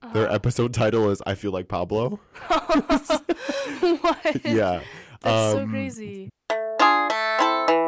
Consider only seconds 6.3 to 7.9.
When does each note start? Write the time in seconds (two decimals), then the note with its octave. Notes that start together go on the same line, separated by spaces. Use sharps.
6.50 A3
6.79 D4 F4 G#4
7.10 A3
7.39 C4 E4 A4
7.68 E3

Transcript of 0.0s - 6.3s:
their Uh-huh. episode title is "I Feel Like Pablo." what? yeah. That's so Um, crazy.